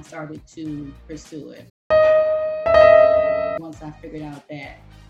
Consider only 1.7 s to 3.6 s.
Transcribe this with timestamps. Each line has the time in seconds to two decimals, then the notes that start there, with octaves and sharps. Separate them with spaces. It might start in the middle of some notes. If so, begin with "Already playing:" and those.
1.90 D#5
2.66 E5
2.74 D#5
2.81 E5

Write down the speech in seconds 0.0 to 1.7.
started to pursue it.